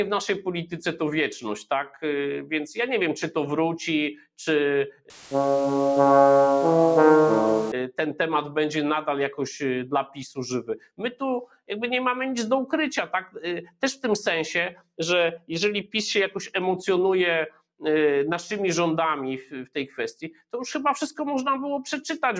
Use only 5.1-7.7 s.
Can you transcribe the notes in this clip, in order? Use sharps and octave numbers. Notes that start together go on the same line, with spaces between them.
C#3
C#3
C#3
E3
D#3
A2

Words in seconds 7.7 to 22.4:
ten temat będzie nadal jakoś dla PiSu żywy. My tu jakby nie mamy nic do ukrycia, tak? Też w tym sensie, że jeżeli PiS się jakoś emocjonuje naszymi rządami w, tej kwestii, to już chyba wszystko można było przeczytać,